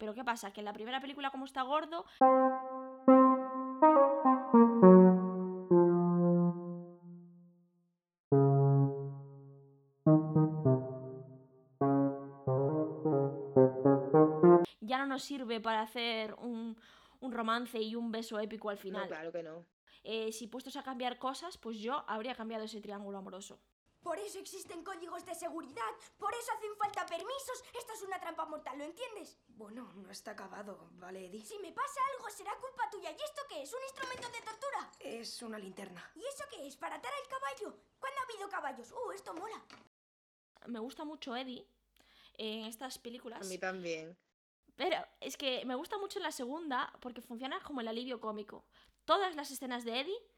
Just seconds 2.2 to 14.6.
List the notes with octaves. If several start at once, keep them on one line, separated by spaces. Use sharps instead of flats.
C4
C4
D#4
C#4
C4
A#3
F#3
F3
C#3
D#3
D#3
C3
C#3
C3
C#3
D#3
D#3
C#3
C3
C#3
D#3
F3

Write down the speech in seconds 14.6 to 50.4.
ya no nos sirve para hacer un, un romance y un beso épico al No, final. claro que no. Eh, si puestos a cambiar cosas, pues yo habría cambiado ese triángulo amoroso. Por eso existen códigos de seguridad, por eso hacen falta permisos. Esto es una trampa mortal, ¿lo entiendes? Bueno, no está acabado, ¿vale, Eddie? Si me pasa algo será culpa tuya. ¿Y esto qué es? ¿Un instrumento de tortura? Es una linterna. ¿Y eso qué es? ¿Para atar al caballo? ¿Cuándo ha habido caballos? Uh, esto mola. Me gusta mucho Eddie en estas películas. A mí también. Pero es que me gusta mucho la segunda porque funciona como el alivio cómico. Todas las escenas de Eddie